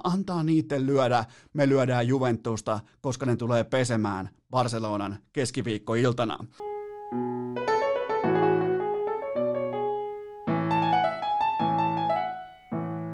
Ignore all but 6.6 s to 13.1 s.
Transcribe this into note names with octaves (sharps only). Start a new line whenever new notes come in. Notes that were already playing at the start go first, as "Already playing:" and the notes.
Already playing: G#4
B2
B4
A4
C#5
B4
A4
A2 E3 F#4
G#4
F#4
F#4
G#4
G#4
A4
C#5
B2 D5
C#5
G#4
A2 E3
A5
G#5
F#5
E5
G#5
A5
A2 E3 G#5
A5
G#5
E5
F#5
A2 E3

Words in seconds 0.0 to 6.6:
Antaa niiden lyödä. Me lyödään Juventusta, koska ne tulee pesemään Barcelonan keskiviikkoiltana.